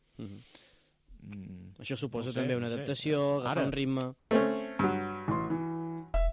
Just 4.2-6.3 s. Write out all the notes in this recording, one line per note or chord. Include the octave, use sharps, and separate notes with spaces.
A3 C4 C#4
G2 F#3
A1 C6
E3
E1 E5